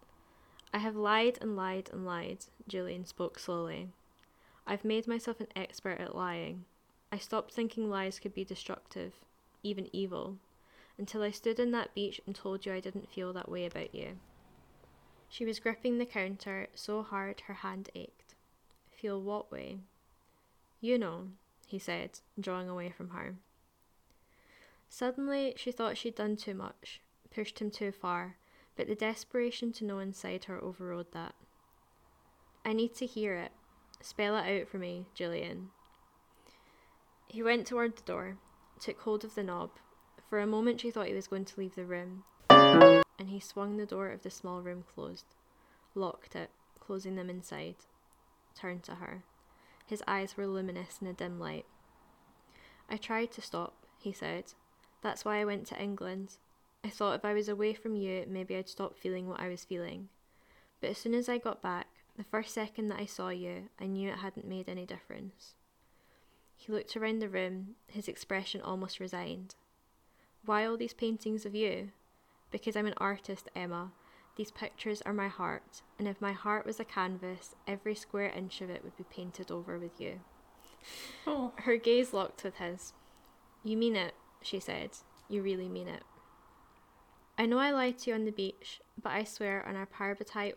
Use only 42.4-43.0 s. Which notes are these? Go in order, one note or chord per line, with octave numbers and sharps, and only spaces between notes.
C#3 D5
E3
C#5